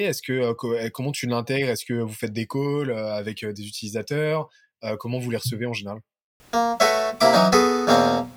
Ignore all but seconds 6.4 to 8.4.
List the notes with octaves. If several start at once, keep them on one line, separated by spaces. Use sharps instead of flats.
A#3
A3 F#4 A4 B4 C#5 E5
C3 A#3 E4 B5 D6
E3 F#3 C#4 D#4
B3 F#4 G#4 A4 B4
E2 B2 A#3 C4 C#4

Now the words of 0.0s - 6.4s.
Est-ce que comment tu l'intègres? Est-ce que vous faites des calls avec des utilisateurs? Comment vous les recevez en général?